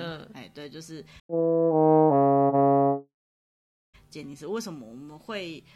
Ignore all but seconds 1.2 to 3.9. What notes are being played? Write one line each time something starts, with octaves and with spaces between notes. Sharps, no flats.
E3
D#3
C#3
C#3